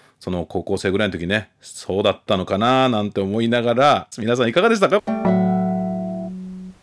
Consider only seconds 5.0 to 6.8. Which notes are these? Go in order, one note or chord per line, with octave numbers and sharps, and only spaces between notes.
G3 A3 G5
A2 F#3 E5 F#5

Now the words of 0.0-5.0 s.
その高校生ぐらいの時ね、そうだったのかななんて思いながら、皆さんいかがでしたか？